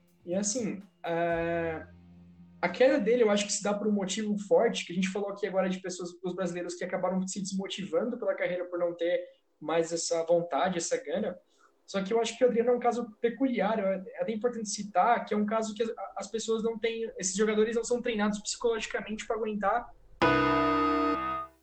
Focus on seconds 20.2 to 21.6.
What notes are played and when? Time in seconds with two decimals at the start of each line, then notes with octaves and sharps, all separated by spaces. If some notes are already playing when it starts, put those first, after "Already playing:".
20.22 C2 D4 A#4 B4 D#6